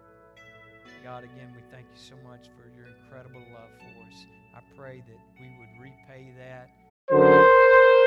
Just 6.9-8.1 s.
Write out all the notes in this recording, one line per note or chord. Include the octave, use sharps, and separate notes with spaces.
F#2 D3 F#3 A#4 C5